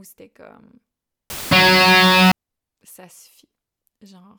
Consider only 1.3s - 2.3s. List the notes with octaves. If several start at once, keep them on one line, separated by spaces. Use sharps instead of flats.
F#3